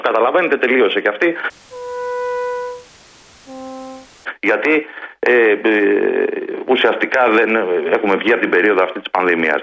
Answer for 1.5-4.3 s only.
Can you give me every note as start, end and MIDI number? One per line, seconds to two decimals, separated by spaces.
1.73 2.82 71
3.48 4.02 60